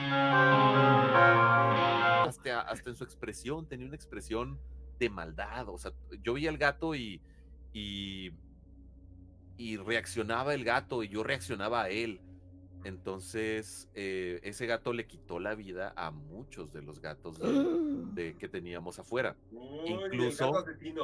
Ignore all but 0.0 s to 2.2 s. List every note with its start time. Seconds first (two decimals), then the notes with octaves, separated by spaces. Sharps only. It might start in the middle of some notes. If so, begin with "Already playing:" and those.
Already playing: C#3
0.10 C#4
0.31 G4 C5 G5
0.51 C3 G#3
0.72 C#4 G#4
0.93 A#2 C4
1.14 F4 A#4 C#5 G5
1.35 A#3
1.56 C#4 G4 C5
1.71 G#2
1.76 A#2 F4
1.98 C5 F5